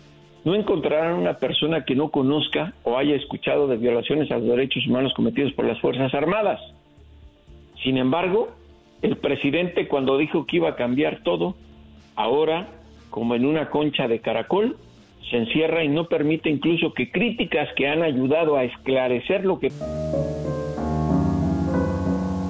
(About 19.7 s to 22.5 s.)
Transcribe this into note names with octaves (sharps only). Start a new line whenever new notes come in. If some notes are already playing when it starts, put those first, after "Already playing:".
Already playing: D3
D#2 D#5
D3 C#5
D3 C5
D#2
F#2
E3
C5
F#2 B4
F#2 B4